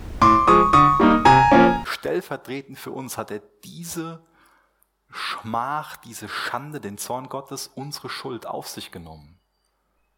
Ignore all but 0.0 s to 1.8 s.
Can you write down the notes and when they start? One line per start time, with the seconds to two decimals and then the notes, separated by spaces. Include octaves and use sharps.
0.22 A2 C6 D6
0.47 F3 G#3 C#6 D#6
0.73 D3 C#6 D#6
1.00 G3 A#3 D#4
1.25 C3 G#5 A#5
1.52 F3 A#3 C#4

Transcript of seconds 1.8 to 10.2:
Stellvertretend für uns hat er diese Schmach, diese Schande, den Zorn Gottes, unsere Schuld auf sich genommen.